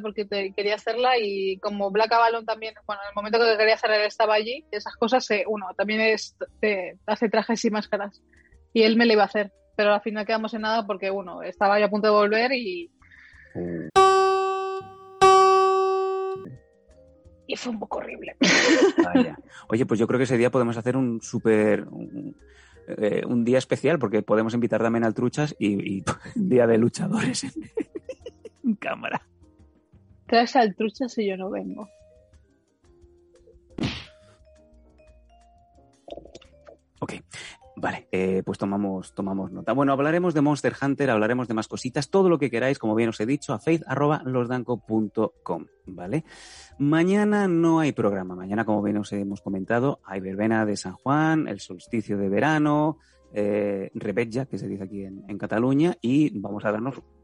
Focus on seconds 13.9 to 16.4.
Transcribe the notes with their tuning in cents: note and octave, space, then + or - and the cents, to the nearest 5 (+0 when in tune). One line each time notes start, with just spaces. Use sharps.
G4 -40
G4 -45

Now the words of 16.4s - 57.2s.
y fue un poco horrible. Vaya. Oye, pues yo creo que ese día podemos hacer un súper. Un, eh, un día especial, porque podemos invitar también al Truchas y, día de luchadores en, cámara. Traes al trucha si yo no vengo. Ok, vale, eh, pues tomamos, tomamos nota. Bueno, hablaremos de Monster Hunter, hablaremos de más cositas, todo lo que queráis, como bien os he dicho, a faith.losdanco.com, ¿vale? Mañana no hay programa, mañana, como bien os hemos comentado, hay verbena de San Juan, el solsticio de verano, eh, Rebetja, que se dice aquí en, en Cataluña, y vamos a darnos